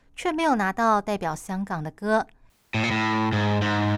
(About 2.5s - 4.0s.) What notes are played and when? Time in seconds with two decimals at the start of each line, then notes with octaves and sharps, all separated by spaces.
2.74 A2
2.83 A#2
2.91 A2
3.33 G#2
3.62 G#2